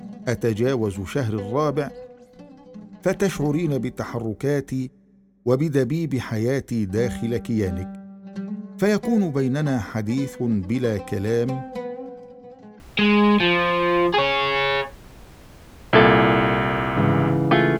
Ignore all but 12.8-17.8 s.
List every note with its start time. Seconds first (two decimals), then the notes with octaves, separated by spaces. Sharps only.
12.99 G#3
13.40 F3
14.14 G#4 C#5
15.93 C2 A#2 E4 A4
16.96 G#2 C#3 E3
17.51 A3 F4 G#4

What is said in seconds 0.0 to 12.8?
أتجاوز شهر الرابع فتشعرين بتحركاتي وبدبيب حياتي داخل كيانك. فيكون بيننا حديث بلا كلام